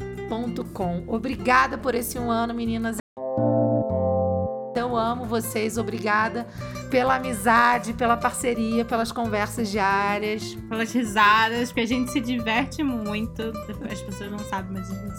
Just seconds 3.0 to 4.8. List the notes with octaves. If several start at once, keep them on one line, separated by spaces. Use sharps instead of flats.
C3
A#2 A3 D4
F#2 C3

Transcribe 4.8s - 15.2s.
Eu amo vocês. Obrigada pela amizade, pela parceria, pelas conversas diárias. Pelas risadas, porque a gente se diverte muito. As pessoas não sabem, mas a gente